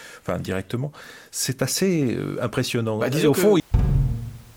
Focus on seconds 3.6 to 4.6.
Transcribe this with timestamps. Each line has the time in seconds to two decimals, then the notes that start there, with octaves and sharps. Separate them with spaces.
3.74 B2
3.79 D3
3.84 C#3
3.89 B2
3.94 A#2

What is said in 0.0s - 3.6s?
enfin directement, c'est assez euh, impressionnant. Bah, au fond, que...